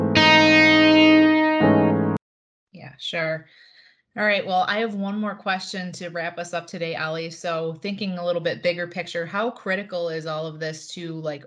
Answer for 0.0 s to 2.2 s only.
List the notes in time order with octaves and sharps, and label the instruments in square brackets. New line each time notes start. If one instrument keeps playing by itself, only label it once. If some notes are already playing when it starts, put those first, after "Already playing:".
Already playing: [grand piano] G#2 E3 A3 C4
[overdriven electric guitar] D#4
[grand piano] G#2 E3 A3 C#4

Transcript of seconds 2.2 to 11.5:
Yeah, sure. All right. Well, I have one more question to wrap us up today, Ali. So, thinking a little bit bigger picture, how critical is all of this to like